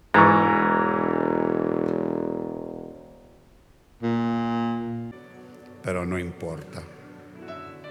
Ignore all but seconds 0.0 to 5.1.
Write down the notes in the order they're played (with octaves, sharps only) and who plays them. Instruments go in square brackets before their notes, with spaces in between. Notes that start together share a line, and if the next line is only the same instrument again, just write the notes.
[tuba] E1 [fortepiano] G#2 E3 C#6 [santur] A#5
[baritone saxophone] A#2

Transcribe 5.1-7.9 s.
pero no importa,